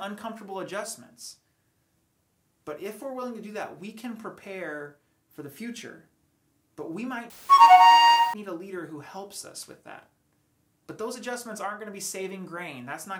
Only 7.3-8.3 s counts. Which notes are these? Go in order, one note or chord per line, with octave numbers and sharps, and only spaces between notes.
C#6
A#5
F#5
A#5